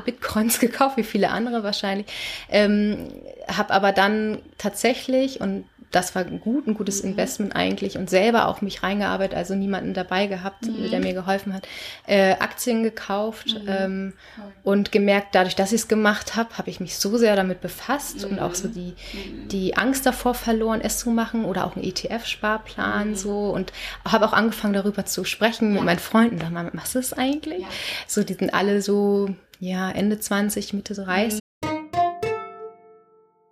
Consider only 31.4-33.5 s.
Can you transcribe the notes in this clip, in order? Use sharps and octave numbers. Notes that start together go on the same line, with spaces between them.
D#4
F4
A4